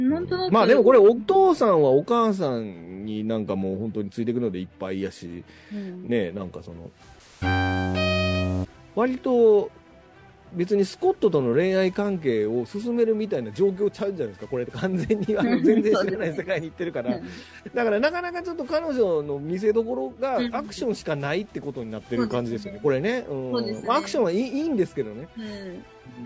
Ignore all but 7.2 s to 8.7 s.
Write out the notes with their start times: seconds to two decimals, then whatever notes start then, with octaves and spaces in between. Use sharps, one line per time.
7.42 F#2 G5
7.95 D#5